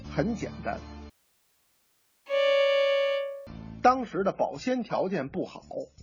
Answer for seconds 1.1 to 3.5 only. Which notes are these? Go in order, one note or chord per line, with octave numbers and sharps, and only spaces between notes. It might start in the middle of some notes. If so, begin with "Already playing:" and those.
C#5 D5